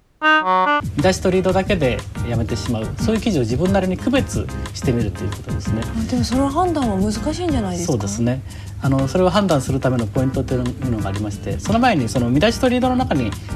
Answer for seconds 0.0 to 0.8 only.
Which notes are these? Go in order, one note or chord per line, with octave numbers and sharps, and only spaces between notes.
D#4
F#3
D4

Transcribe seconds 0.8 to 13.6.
見出しとリードだけでやめてしまう。そういう記事を自分なりに区別してみるということですね。あでもその判断は難しいんじゃないですか？そうですね。あのそれを判断するためのポイントというのがありましてその前にその見出しとリードの中に